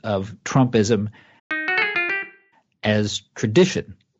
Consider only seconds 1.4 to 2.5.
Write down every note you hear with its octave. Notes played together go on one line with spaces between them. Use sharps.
D#4
F#4
A4
G#4
F4
G4